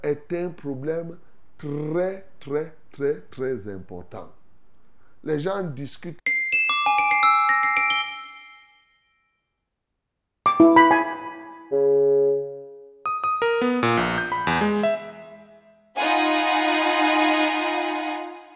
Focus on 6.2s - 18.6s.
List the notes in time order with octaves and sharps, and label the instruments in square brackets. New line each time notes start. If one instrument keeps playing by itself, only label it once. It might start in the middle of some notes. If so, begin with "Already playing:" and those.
[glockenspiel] C7
E7
D6
G#5
D7
C7
E6
A#6
C7
D7
G7
[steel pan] D6
E4
B5
G#5
[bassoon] C#3
[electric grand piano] D#6
D#6
A#4
B3
A#2
A#1
G6
B5
E2
G#3
E5
[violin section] D#4 F4 F#5 G#5 B5